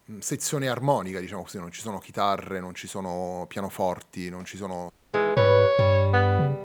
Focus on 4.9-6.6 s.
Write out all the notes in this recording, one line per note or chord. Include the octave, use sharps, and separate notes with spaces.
D#3 E3 G#3
G#2 E3 G3 B4 C#5
G2 G3
B3
C#3